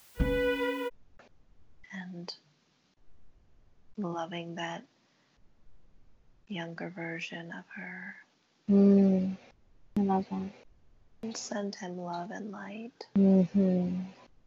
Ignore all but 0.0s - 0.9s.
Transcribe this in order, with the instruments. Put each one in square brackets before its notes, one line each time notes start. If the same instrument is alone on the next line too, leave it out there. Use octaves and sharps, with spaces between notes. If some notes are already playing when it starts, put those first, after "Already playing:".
[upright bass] C#4 [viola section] B4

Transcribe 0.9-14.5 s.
and loving that younger version of her. Mm, I love that. Send him love and light. hmm